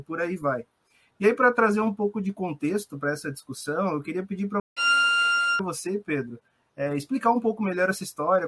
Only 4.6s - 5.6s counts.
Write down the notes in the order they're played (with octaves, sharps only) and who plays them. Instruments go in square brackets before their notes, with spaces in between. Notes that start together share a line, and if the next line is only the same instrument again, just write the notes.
[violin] F6